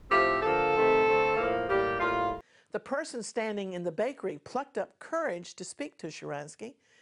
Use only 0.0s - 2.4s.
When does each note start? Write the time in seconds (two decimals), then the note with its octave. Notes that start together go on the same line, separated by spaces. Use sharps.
0.11 A2 F3 A3 C4 G4
0.42 D3 F3 A#3 A4
0.74 C3 D#3 A3 C4
1.05 D3 A3 C4
1.37 A2 F3 A#3
1.68 A2 G3 A#3 G4
2.00 A2 G3 A#3 F4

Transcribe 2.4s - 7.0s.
the person standing in the bakery plucked up courage to speak to Sharansky